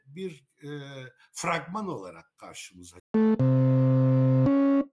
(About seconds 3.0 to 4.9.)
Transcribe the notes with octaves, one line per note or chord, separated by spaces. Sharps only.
A3
C3
C#4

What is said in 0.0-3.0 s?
bir e, fragman olarak karşımıza